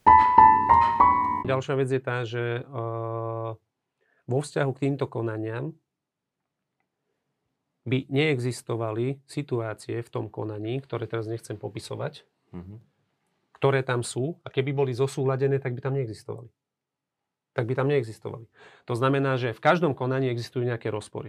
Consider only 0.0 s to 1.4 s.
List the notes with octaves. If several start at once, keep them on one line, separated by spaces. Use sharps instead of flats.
A5 B5
A5 B5
A#5 C6
B5 C#6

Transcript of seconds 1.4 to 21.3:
Hmm. Ďalšia vec je tá, že uh, vo vzťahu k týmto konaniam by neexistovali situácie v tom konaní, ktoré teraz nechcem popisovať, hmm. ktoré tam sú a keby boli zosúladené, tak by tam neexistovali tak by tam neexistovali. To znamená, že v každom konaní existujú nejaké rozpory.